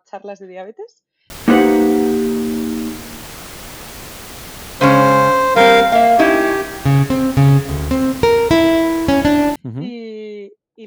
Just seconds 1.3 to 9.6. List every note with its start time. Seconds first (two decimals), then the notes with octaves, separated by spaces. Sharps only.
1.48 A#3 D#4 G4 B4 C5 F#5
4.81 C#3 G#3 C#4 C5
5.56 G3 C4 A#4 F5
5.92 A#3 E5 F5
6.19 C#4 D#4 E4 G4
6.85 C#3
7.10 C4
7.37 C#3
7.69 D2
7.91 C4
8.23 A#4
8.51 E4
9.08 C#4
9.25 D4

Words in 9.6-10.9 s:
Y, y